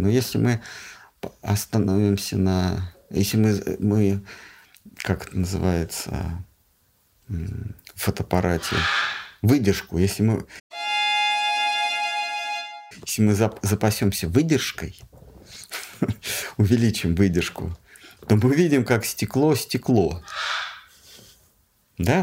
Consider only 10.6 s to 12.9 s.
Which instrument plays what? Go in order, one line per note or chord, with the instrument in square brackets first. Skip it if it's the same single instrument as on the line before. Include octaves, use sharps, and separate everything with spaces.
[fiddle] F5 G#5